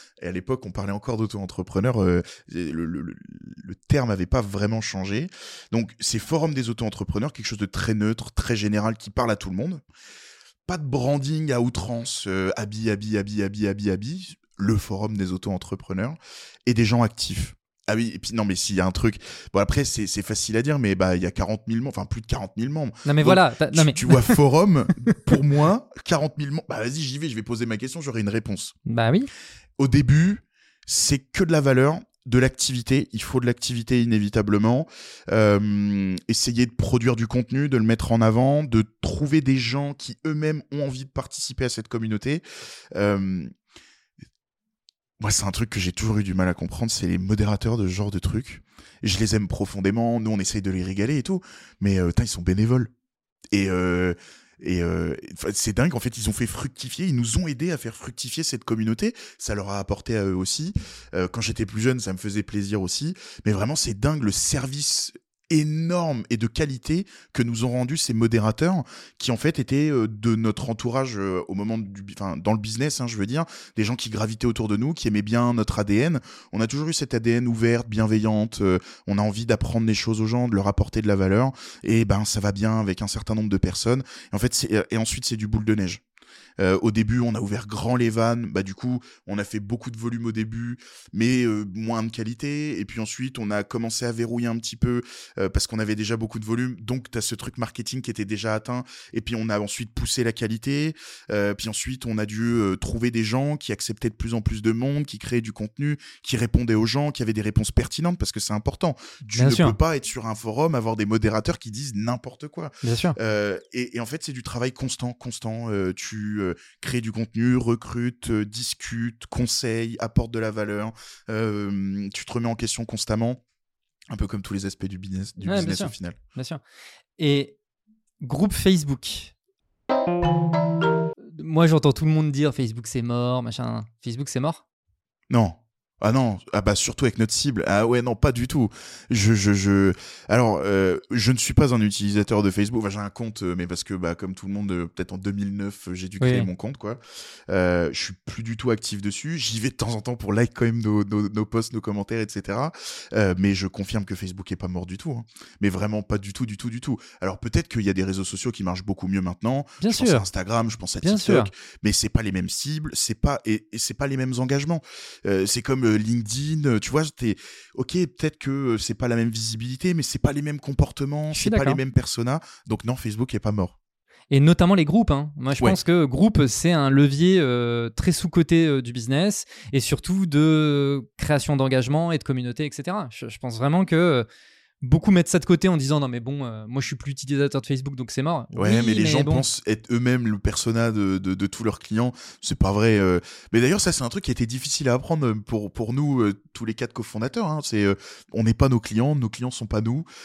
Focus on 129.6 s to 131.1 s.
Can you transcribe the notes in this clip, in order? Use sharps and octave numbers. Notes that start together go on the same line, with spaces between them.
C4 D#4 E4 C#5
F3
D3 E3 F5 G#5
E4 D5 A#5
G4 A#4 A#5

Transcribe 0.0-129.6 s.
Et à l'époque, on parlait encore d'auto-entrepreneurs. euh, le, terme n'avait pas vraiment changé. Donc, c'est Forum des auto-entrepreneurs, quelque chose de très neutre, très général, qui parle à tout le monde. Pas de branding à outrance, euh, habit, habit, habit, habit, habit. Le Forum des auto-entrepreneurs et des gens actifs. Ah oui, et puis non, mais s'il y a un truc. Bon, après, c'est facile à dire, mais bah, il y a 40 000 membres, enfin plus de 40 000 membres. Non mais Donc, voilà. t'as- Non tu, mais tu vois, forum, pour moi, 40 000 membres. Bah, vas-y, j'y vais, je vais poser ma question, j'aurai une réponse. bah oui. Au début, c'est que de la valeur, de l'activité. Il faut de l'activité inévitablement. Euh, essayer de produire du contenu, de le mettre en avant, de trouver des gens qui eux-mêmes ont envie de participer à cette communauté. Euh, moi, c'est un truc que j'ai toujours eu du mal à comprendre, c'est les modérateurs de ce genre de trucs. Je les aime profondément, nous on essaye de les régaler et tout, mais euh, ils sont bénévoles. Et, euh, et euh, c'est dingue, en fait, ils ont fait fructifier, ils nous ont aidés à faire fructifier cette communauté. Ça leur a apporté à eux aussi. Euh, quand j'étais plus jeune, ça me faisait plaisir aussi. Mais vraiment, c'est dingue le service énorme et de qualité que nous ont rendu ces modérateurs qui en fait étaient euh, de notre entourage euh, au moment du enfin dans le business hein, je veux dire des gens qui gravitaient autour de nous qui aimaient bien notre ADN on a toujours eu cet ADN ouverte bienveillante euh, on a envie d'apprendre des choses aux gens de leur apporter de la valeur. Et ben ça va bien avec un certain nombre de personnes. Et en fait et ensuite c'est du boule de neige euh, au début, on a ouvert grand les vannes. Bah, du coup, on a fait beaucoup de volume au début, mais euh, moins de qualité. Et puis ensuite, on a commencé à verrouiller un petit peu euh, parce qu'on avait déjà beaucoup de volume. Donc, tu as ce truc marketing qui était déjà atteint. Et puis, on a ensuite poussé la qualité. Puis ensuite, on a dû trouver des gens qui acceptaient de plus en plus de monde, qui créaient du contenu, qui répondaient aux gens, qui avaient des réponses pertinentes parce que c'est important. Tu Bien ne sûr. peux pas être sur un forum, avoir des modérateurs qui disent n'importe quoi. Bien sûr. Et, et en fait, c'est du travail constant, constant. Tu euh, crées du contenu, recrutes, euh, discutes, conseilles, apportes de la valeur. Euh, tu te remets en question constamment, un peu comme tous les aspects du business, du Ouais, business sûr. au final. Bien sûr. Et groupe Facebook.